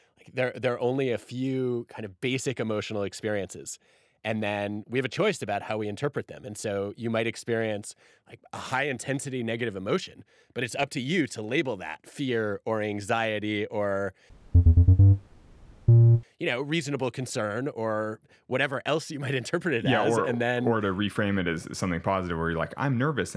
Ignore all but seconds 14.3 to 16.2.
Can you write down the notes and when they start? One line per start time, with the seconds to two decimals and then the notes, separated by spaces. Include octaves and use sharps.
14.54 F2
14.66 E2
14.77 F2
14.88 F#2
14.99 G2
15.88 A#2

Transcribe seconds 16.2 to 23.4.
you know, reasonable concern or whatever else you might interpret it yeah, as. Or, and then or to reframe it as something positive where you're like, I'm nervous